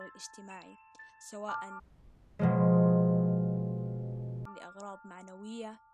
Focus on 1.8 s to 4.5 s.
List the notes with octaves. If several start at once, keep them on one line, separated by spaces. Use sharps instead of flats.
B2 F3 G#3